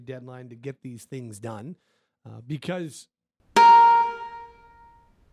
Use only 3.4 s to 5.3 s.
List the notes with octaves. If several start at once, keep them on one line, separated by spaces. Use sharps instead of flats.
A#4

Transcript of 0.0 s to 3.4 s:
deadline to get these things done. Uh, because